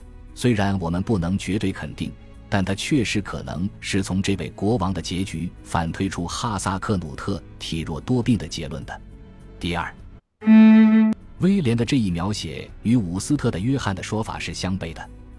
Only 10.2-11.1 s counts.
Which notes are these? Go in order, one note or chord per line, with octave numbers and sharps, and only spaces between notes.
A3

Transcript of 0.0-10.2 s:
虽然我们不能绝对肯定，但他确实可能是从这位国王的结局反推出哈萨克努特体弱多病的结论的。第二，